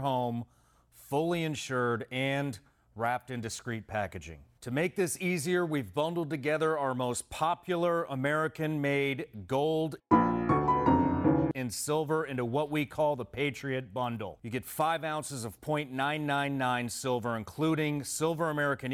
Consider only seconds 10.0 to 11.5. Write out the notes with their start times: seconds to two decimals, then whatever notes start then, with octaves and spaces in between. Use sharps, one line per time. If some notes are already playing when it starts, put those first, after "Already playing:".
10.11 A#1 A#2 B5
10.49 D2 D3 C#6
10.68 B5
10.86 F#1 F2 D3 A#5
11.24 D#2 C#3 E3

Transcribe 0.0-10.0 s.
home, fully insured and wrapped in discreet packaging. To make this easier, we've bundled together our most popular American made gold